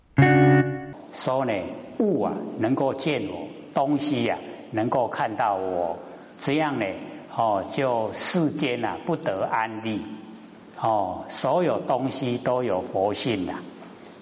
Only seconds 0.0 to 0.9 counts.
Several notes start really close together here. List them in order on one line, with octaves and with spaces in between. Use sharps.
C#3 F#4 D4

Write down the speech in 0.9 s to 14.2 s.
说呢，物啊能够见我，东西呀能够看到我，这样呢，哦，就世间呐不得安利。哦，所有东西都有佛性呐，